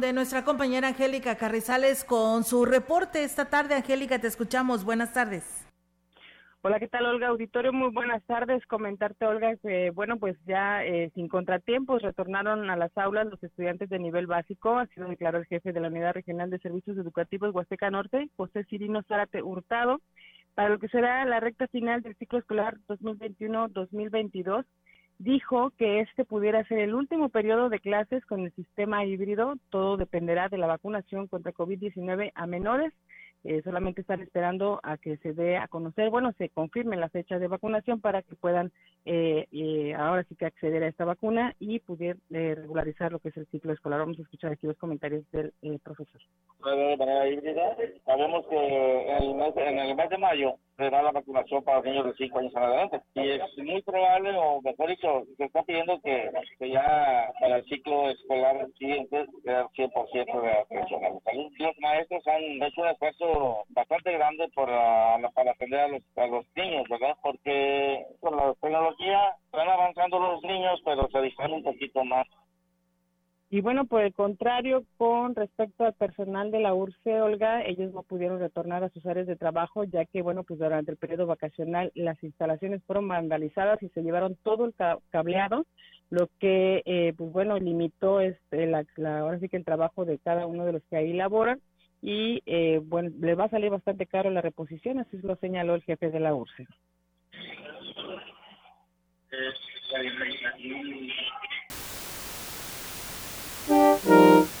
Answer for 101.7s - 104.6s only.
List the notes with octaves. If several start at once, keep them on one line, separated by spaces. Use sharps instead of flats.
D4 G4
F3 G3 D#4 A#4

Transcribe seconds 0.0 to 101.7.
de nuestra compañera Angélica Carrizales con su reporte esta tarde. Angélica, te escuchamos. Buenas tardes. Hola, ¿qué tal Olga Auditorio? Muy buenas tardes. Comentarte Olga que, bueno, pues ya eh, sin contratiempos retornaron a las aulas los estudiantes de nivel básico, así lo declaró el jefe de la Unidad Regional de Servicios Educativos Huasteca Norte, José Cirino Zárate Hurtado, para lo que será la recta final del ciclo escolar 2021-2022 dijo que este pudiera ser el último periodo de clases con el sistema híbrido. Todo dependerá de la vacunación contra COVID-19 a menores. Eh, solamente están esperando a que se dé a conocer, bueno, se confirmen las fechas de vacunación para que puedan eh, eh, ahora sí que acceder a esta vacuna y poder regularizar lo que es el ciclo escolar. Vamos a escuchar aquí los comentarios del profesor. De manera híbrida, sabemos que en el mes, en el mes de mayo será la vacunación para niños de 5 años en adelante. Y es muy probable, o mejor dicho, se está pidiendo que, ya para el ciclo escolar siguiente sea el 100% de atención Los maestros han hecho un esfuerzo bastante grande por, para atender a los, a los niños, ¿verdad? Porque con la tecnología van avanzando los niños, pero se distraen un poquito más. Y bueno, por el contrario, con respecto al personal de la URCE, Olga, ellos no pudieron retornar a sus áreas de trabajo, ya que, bueno, pues durante el periodo vacacional las instalaciones fueron vandalizadas y se llevaron todo el cableado, lo que, eh, pues bueno, limitó este, la, ahora sí que el trabajo de cada uno de los que ahí laboran y, eh, bueno, le va a salir bastante caro la reposición, así lo señaló el jefe de la URCE.